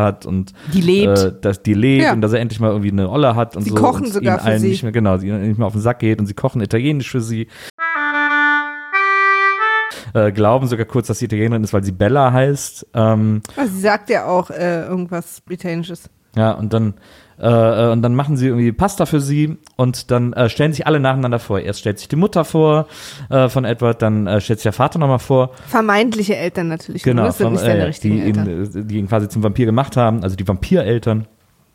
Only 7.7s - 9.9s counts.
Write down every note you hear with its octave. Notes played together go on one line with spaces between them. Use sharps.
E4
D4
D4
D4
G4
A4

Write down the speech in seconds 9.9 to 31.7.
äh, glauben sogar kurz, dass sie Italienerin ist, weil sie Bella heißt. Ähm, Also sie sagt ja auch äh, irgendwas Britannisches. ja, und dann, äh, äh, und dann machen sie irgendwie Pasta für sie und dann äh, stellen sich alle nacheinander vor. Erst stellt sich die Mutter vor äh, von Edward, dann äh, stellt sich der Vater nochmal vor. Vermeintliche Eltern natürlich. nur, Genau, das sind nicht seine äh, richtigen die, Eltern. ihn, die ihn quasi zum Vampir gemacht haben, also die Vampireltern.